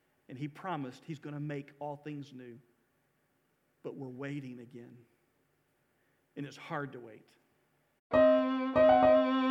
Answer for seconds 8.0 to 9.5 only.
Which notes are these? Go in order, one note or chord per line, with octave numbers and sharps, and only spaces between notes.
C4 D#5
C4 D#5
F#5
D#5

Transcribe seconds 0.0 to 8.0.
And he promised he's going to make all things new but we're waiting again. And it's hard to wait.